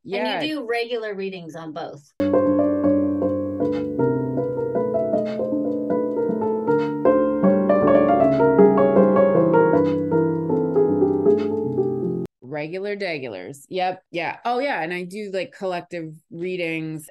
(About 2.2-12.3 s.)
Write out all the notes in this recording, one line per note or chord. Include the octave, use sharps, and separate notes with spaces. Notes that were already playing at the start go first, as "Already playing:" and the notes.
Already playing: G2 C#5
C5
G2
D5
G2 C#5
G2 C5
D2 B4
C3 A#4
C3 B4
A#4
A3 B4
E5
A3 D#5
C5
D4
B4
A3 B4
A#4
A3
A4
D3 A#4
D2 C5
G3 C#5
D5
D2
C#5
D5
F5
C#3 E5
A#4
G3 G#4
C#5
G3 C5
C#5
E3 C5
A#4
G2 B4
E3 A#4
C4 A4
G#4
G2
G4
A3 G#4
A4
C3
G4
F3 G4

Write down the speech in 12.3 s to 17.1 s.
Regular degulars. Yep. Yeah. Oh, yeah. And I do like collective readings.